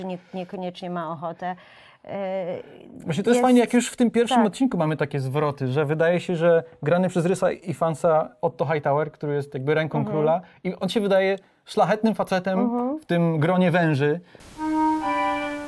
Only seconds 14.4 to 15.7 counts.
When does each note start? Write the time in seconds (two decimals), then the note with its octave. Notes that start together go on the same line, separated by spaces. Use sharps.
14.58 D#4
15.02 D4 G5 B5